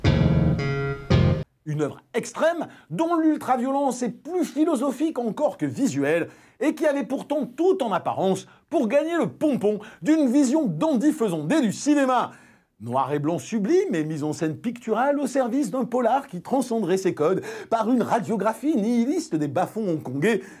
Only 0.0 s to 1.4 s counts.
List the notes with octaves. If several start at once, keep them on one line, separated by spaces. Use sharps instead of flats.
F1 D#2 A2 C#3
C#3
G#1 F2 C3 F3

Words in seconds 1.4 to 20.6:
Une œuvre extrême dont l'ultraviolence est plus philosophique encore que visuelle et qui avait pourtant tout en apparence pour gagner le pompon d'une vision dandy faisandée du cinéma. Noir et blanc sublime et mise en scène picturale au service d'un polar qui transcenderait ses codes par une radiographie nihiliste des bas-fonds hongkongais,